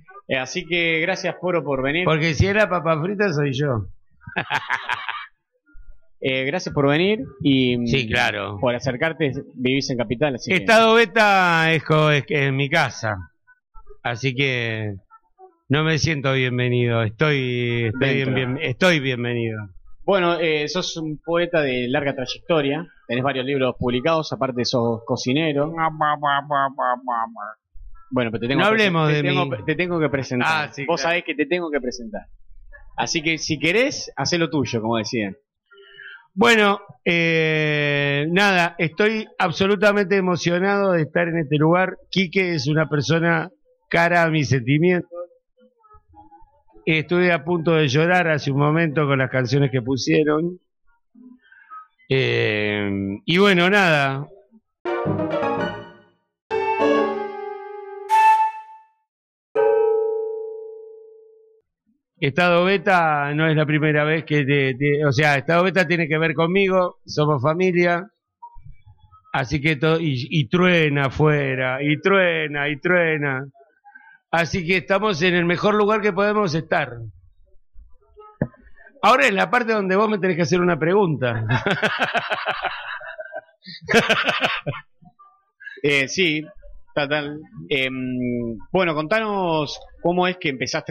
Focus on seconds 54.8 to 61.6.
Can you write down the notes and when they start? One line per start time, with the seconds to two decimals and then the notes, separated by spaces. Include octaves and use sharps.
54.85 F4 A#4 C5 D5 F#5
55.05 G#2 D#3 E3 G3
55.18 E3 D#4
55.31 A#4 C#5 D5 E5
55.42 A2 C#4 A#4 C#5 G#5 D#6
55.56 A1 F3 G#3 D5 A#5 F#6
56.51 G4 A4 A5
56.79 A3 D4 C#5
56.95 G4 G#4
58.10 A5
59.55 A4 A#4 C#5 G#5 A#5